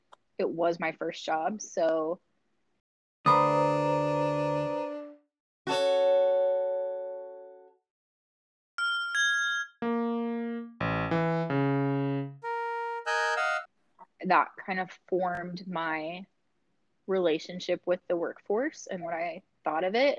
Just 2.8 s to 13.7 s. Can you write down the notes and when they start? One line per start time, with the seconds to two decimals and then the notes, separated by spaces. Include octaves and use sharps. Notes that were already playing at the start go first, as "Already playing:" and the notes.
3.26 D2 D4 B4 C5 A#5 B5 D#6
5.67 F#4 A4 C#5
8.78 F6
9.15 G#6
9.82 A#3
10.80 A1
11.11 E3
11.50 C#3
12.43 A#4
13.07 A#4 D#5 G#5 E6 F#6 G6
13.36 D#5 F5 F#5 E6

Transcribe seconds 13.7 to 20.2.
that kind of formed my relationship with the workforce and what I thought of it.